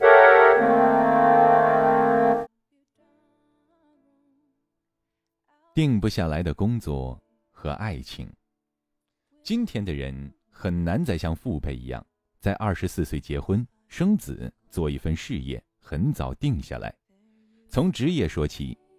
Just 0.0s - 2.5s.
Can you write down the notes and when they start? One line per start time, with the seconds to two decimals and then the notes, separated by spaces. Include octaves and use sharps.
0.02 G4 A4 A#4 C#5 E5 F#5
0.58 D#3 A3 A#3 C4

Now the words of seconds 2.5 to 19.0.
定不下来的工作和爱情。今天的人。很难再像父辈一样，在二十四岁结婚生子，做一份事业，很早定下来。从职业说起，